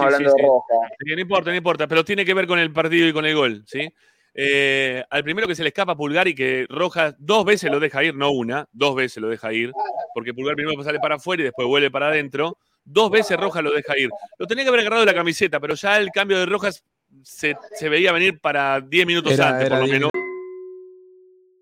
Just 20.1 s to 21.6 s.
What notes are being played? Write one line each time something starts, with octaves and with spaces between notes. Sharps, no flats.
F#4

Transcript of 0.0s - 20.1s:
hablando sí, de sí. roja. Sí, no importa, no importa, pero tiene que ver con el partido y con el gol, ¿sí? Eh, al primero que se le escapa a Pulgar y que Rojas dos veces lo deja ir, no una, dos veces lo deja ir, porque Pulgar primero sale para afuera y después vuelve para adentro. Dos veces Rojas lo deja ir. Lo tenía que haber agarrado de la camiseta, pero ya el cambio de Rojas se, se veía venir para 10 minutos Era, antes, era por lo 10 menos.